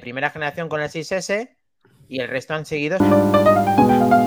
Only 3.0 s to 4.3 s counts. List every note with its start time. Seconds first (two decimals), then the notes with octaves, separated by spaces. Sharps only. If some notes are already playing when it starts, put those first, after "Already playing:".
Already playing: G#2 G3 D4 F4
3.11 D5
3.34 D5
3.46 D#5
3.56 F5
3.67 G5
3.78 B2 G#3 B3 G#5
3.89 G5
4.00 F5
4.11 F5